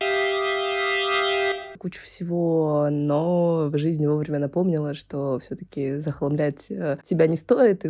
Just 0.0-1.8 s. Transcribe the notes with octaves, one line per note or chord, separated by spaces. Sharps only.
G4 E5 F5 D#6